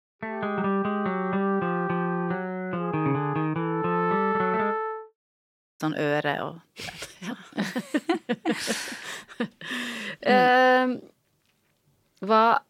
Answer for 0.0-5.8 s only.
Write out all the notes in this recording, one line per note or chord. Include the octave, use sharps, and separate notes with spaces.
A3 G4
G#3
F#3
G3
G#3
F#3
G3
F3
F3
F#3
F3 G#4
D#3
C#3
D3
D#3
E3 A4
F3
G3
G3
F#3
A3
G#3